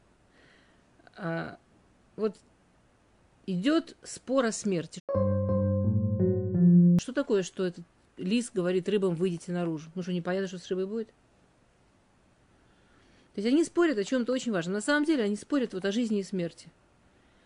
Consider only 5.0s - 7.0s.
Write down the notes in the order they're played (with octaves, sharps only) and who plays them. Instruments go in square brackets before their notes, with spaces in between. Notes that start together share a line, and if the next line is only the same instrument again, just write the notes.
[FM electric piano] C#5
G2 C5
G2 C5
A2
F#3
F3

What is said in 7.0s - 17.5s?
Что такое, что этот лис говорит рыбам, выйдите наружу? Ну что, непонятно, что с рыбой будет? То есть они спорят о чем-то очень важном. На самом деле они спорят вот о жизни и смерти.